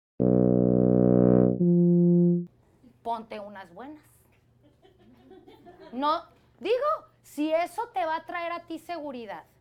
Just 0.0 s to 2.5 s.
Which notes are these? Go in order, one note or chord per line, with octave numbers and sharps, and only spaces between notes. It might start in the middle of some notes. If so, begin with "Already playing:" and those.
B1
F3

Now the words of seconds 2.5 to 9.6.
ponte unas buenas. No, digo, si eso te va a traer a ti seguridad,